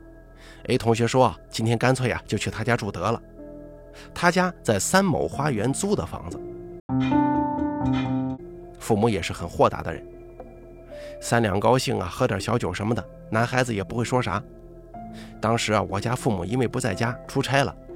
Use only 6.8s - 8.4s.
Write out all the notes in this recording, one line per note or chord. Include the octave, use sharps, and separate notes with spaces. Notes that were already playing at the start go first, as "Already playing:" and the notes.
C3
D4
D4
D4
C3
C3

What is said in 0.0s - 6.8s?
A 同学说：“啊今天干脆呀，就去他家住得了。他家在三某花园租的房子，